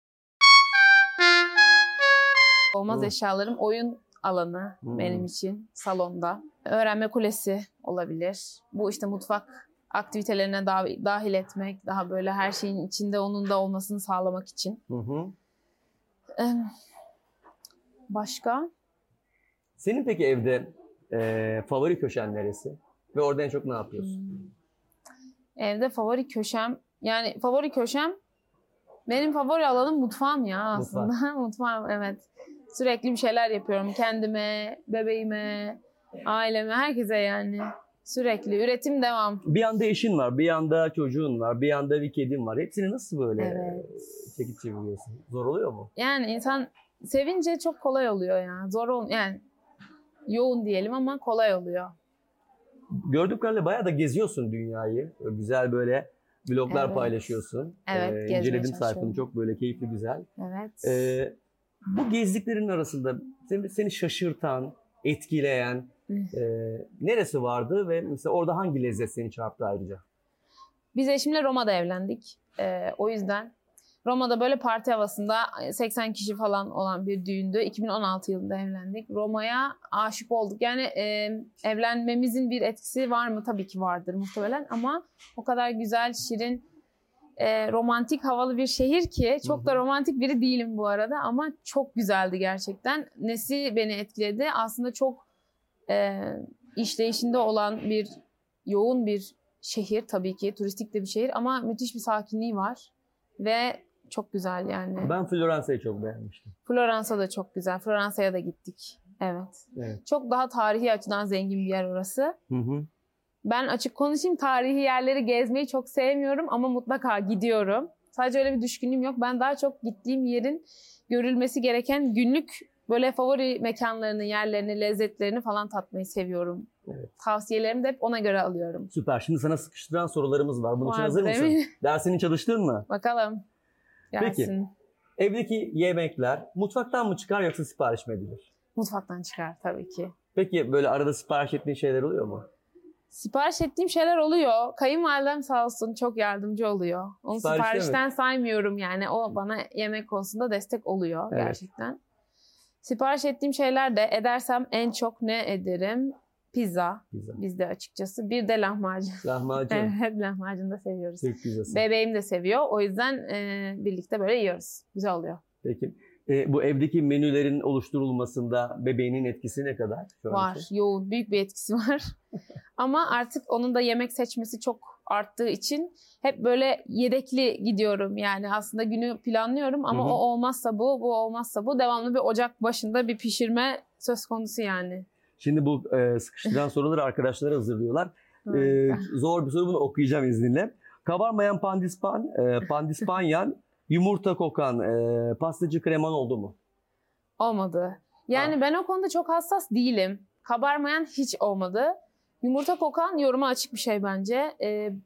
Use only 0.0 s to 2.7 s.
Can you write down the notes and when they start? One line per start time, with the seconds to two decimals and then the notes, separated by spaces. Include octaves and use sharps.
0.41 C#6
0.73 G5
1.20 F4
1.57 G#5
2.01 C#5
2.35 C6